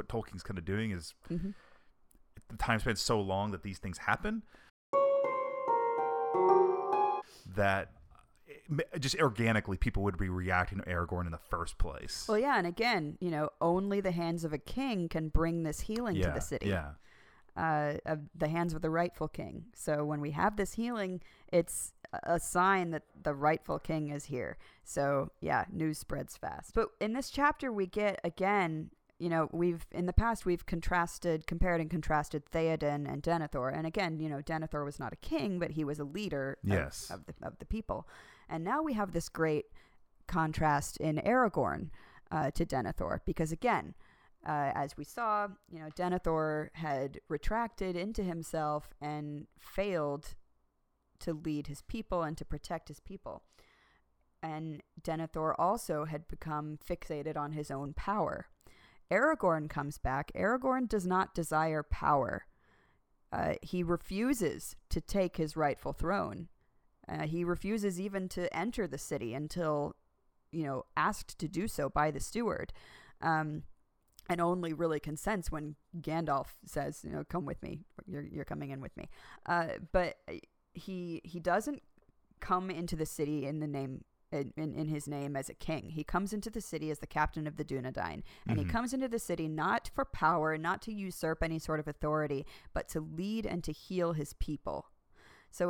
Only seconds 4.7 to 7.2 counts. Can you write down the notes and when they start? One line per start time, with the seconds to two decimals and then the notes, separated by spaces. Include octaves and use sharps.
4.93 C#5
5.24 C5
5.68 A#4
5.98 G5
6.34 F#3
6.49 G4
6.93 G#5